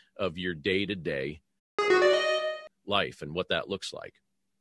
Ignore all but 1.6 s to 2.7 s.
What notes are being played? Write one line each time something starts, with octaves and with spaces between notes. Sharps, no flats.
G#4
F#4
D5
D#5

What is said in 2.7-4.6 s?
life and what that looks like?